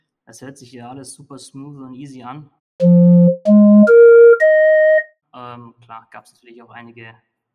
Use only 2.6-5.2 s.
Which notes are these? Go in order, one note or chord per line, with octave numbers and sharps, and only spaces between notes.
F3
G#3
A#4
D#5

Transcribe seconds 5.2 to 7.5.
Ähm, klar, gab es natürlich auch einige,